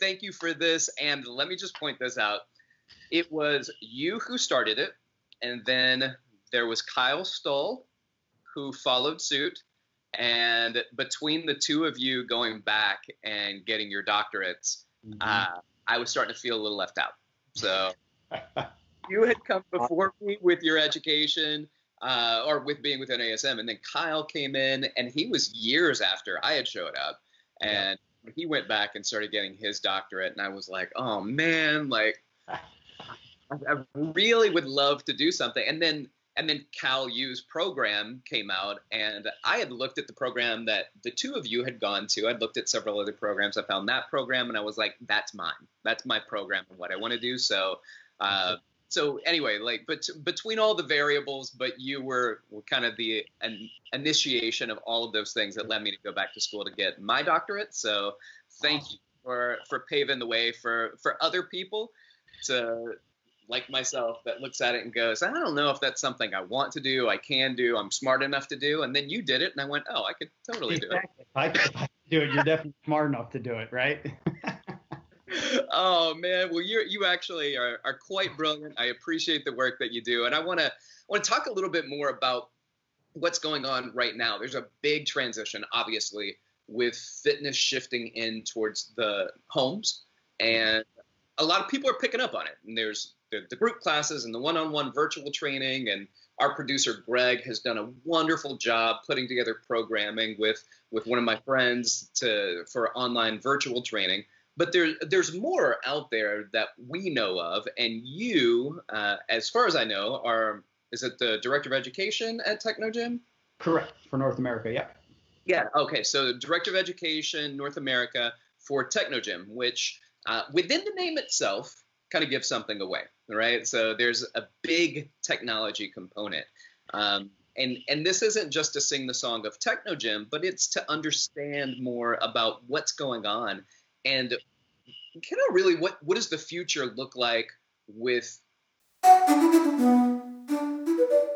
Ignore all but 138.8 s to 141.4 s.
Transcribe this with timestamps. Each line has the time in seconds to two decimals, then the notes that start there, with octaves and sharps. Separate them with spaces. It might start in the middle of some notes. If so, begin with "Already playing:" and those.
139.04 F#5
139.28 D4
139.41 E4
139.52 E4
139.64 D4
139.77 B3
140.49 D4
140.86 E4
140.98 B4
141.10 D5